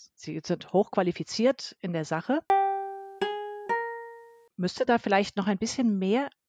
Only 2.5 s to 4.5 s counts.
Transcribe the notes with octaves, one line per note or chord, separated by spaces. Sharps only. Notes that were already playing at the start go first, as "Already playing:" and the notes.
Already playing: G4
G#4
A#4